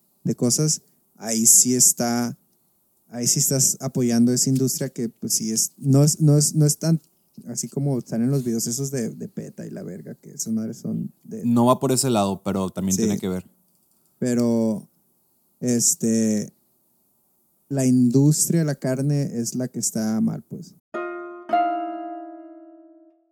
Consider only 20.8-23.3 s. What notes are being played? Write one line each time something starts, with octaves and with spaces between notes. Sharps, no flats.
F4 D#5
D#4 E4 F5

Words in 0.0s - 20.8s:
de cosas, ahí sí está, ahí sí estás apoyando esa industria que pues sí es, no es, no es, no es tan así como están en los videos esos de, de PETA y la verga, que esas madres son de, No va por ese lado, pero también Sí. tiene que ver. pero este la industria de la carne es la que está mal, pues.